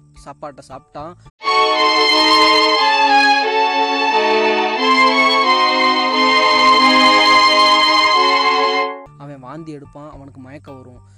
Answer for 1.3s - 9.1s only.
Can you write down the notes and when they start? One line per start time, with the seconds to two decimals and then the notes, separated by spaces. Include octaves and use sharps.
1.44 D#4 F#4 A4 C#6
1.77 C6
2.11 D#4 A4
2.78 C#4 G#4 A5
3.11 G#5
3.44 C#4 F#4 A4 A5
4.12 A3 D#4 F#4 A4
4.79 C4 E4 A4 C6
5.12 C#6
5.46 C4 D#4 F#4 C6
6.13 C4 D#4 A4 C6
6.80 C4 D#4 G#4
7.48 D#4 G#4
8.14 C#4 F#4 A4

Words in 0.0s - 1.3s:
சாப்பாட்டை சாப்பிட்டான்